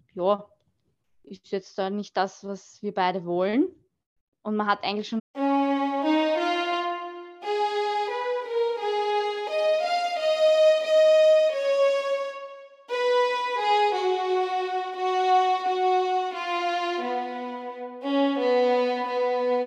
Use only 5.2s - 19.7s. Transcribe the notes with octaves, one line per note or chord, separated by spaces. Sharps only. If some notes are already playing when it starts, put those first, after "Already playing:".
C#4
D#4
F4
G#4
B4
A#4
G#4
D#5
F5
D#5
D#5
C#5
B4
G#4
F#4
F#4
F#4
F4
B3
C#4
B3
B3